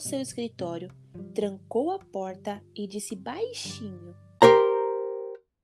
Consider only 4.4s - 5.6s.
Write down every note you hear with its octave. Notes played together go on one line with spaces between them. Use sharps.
G4 A#4 C5 A#5